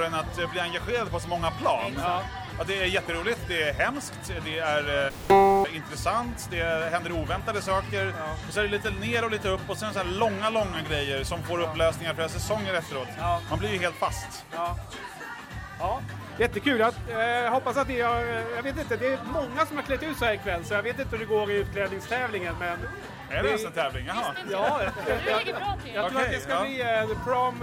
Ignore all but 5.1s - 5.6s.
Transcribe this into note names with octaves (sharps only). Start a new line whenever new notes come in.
G3